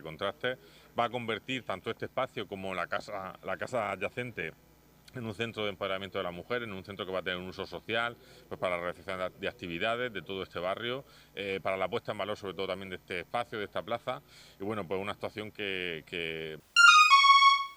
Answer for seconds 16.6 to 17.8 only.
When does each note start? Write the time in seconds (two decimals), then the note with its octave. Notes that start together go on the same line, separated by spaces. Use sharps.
16.76 F6
16.88 D#6
16.99 D#7
17.10 C#6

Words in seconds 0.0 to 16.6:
de Contraste. Va a convertir tanto este espacio como la casa, la casa adyacente en un centro de empoderamiento de la mujer, en un centro que va a tener un uso social, pues para la realización de actividades de todo este barrio, eh, para la puesta en valor sobre todo también de este espacio, de esta plaza, y bueno, pues una actuación que,